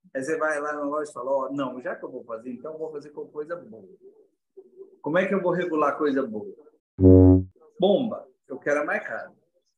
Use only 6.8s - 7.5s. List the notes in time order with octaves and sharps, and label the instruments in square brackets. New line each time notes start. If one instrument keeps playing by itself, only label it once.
[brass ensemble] F#2